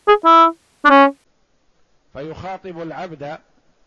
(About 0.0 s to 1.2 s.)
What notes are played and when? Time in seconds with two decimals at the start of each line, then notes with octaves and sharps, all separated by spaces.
0.08 G#4
0.25 E4
0.85 D4
0.90 C#4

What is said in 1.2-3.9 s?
فيخاطب العبد